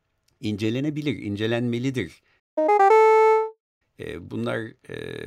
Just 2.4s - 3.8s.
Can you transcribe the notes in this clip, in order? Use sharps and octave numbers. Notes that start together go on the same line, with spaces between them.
D#4
G#4
G4
A4